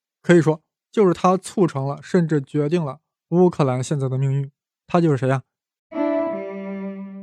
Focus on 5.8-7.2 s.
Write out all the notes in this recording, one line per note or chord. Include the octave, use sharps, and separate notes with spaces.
D4 E4
G3